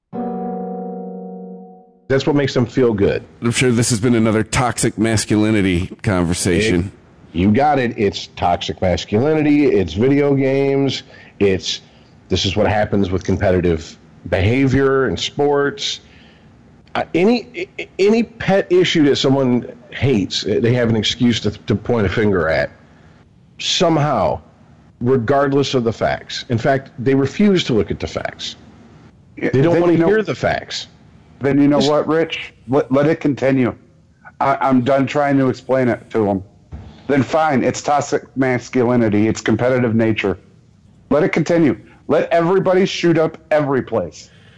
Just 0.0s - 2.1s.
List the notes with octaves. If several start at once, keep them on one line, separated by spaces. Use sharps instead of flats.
F#3 G3 A#3 B3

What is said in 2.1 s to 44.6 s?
that's what makes them feel good. I'm sure this has been another toxic masculinity conversation. You got it. It's toxic masculinity. It's video games. It's this is what happens with competitive behavior in sports. Uh, any any pet issue that someone hates, uh, they have an excuse to, to point a finger at. Somehow, regardless of the facts. In fact, they refuse to look at the facts. They don't Then want to know- hear the facts. Then you know what, Rich? Let, let it continue. I, I'm done trying to explain it to them. Then fine, it's toxic masculinity, it's competitive nature. Let it continue. Let everybody shoot up every place.